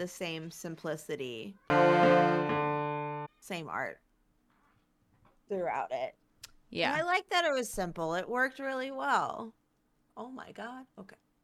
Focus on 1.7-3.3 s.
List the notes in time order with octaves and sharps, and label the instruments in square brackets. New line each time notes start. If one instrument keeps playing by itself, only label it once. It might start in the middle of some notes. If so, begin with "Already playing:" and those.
Already playing: [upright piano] D3 [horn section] F3
[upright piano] D3
D3